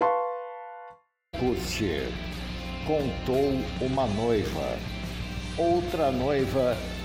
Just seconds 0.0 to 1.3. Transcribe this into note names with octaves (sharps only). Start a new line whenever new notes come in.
B4 F5 A5 C6 C#6